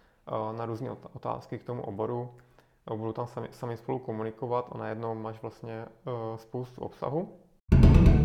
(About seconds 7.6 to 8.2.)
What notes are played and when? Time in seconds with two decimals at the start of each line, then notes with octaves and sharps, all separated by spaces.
7.72 C#3
7.83 D3
7.94 E3
8.06 D3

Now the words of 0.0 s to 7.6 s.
uh, na různé otázky k tomu oboru, budou tam sami, sami spolu komunikovat a najednou máš vlastně uh, spoustu obsahu,